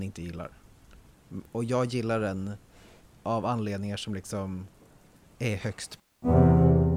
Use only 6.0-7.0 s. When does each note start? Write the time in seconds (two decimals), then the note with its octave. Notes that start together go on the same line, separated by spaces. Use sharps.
6.25 E2 C3 B3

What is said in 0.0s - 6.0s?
inte gillar. Och jag gillar den av anledningar som liksom är högst